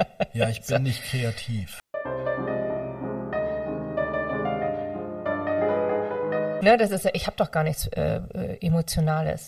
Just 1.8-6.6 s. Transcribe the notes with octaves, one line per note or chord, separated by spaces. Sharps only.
D5
C2 C5
D5
C3 F3 G#3
D#5
C2
C3 F3 G#3
D2 D#5
C3 D#3 G#3
D2 D5
D5
C3 D#3 G#3 D5
F5
G2 D#5
F3 G#3
G2 D5
D#5
F3 G#3 G#4
B4
G#2 G#4
B4
D#3 G#3
D#5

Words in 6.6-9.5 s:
Ne, das ist, ich habe doch gar nichts äh, äh, Emotionales.